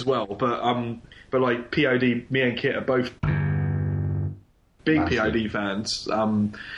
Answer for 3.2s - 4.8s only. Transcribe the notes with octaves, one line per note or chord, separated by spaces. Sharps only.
G1 E2